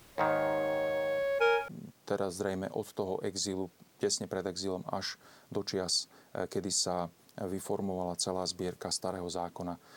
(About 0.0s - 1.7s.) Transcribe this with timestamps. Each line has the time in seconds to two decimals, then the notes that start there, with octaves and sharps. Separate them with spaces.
0.18 D#2 G#2 D#3 C#5
1.40 A#4 G#5